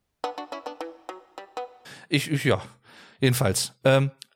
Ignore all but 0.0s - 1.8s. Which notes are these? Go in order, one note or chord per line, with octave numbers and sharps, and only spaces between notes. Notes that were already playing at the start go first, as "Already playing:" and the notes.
B3 D4
D4 F#4
C#4 E4
B3 D4
E3
F#3
G3
B3